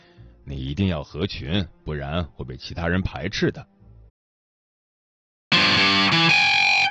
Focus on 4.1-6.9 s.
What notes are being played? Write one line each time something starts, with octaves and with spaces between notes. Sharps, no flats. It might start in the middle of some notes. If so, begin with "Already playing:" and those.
G2 F3
G2
E3
G5 G#5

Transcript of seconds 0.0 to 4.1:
：“你一定要合群，不然会被其他人排斥的。”